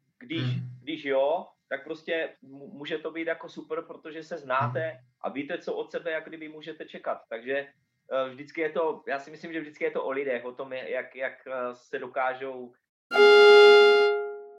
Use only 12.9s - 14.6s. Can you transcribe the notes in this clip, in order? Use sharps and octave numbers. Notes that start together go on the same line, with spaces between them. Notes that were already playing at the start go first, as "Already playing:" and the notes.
G#4 F5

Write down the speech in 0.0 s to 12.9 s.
Když, hmm. když jo, tak prostě může to být jako super, protože se znáte a víte, co od sebe jak kdyby můžete čekat. Takže Eh, vždycky je to, já si myslím, že vždycky je to o lidech, o tom, jak, jak eh, se dokážou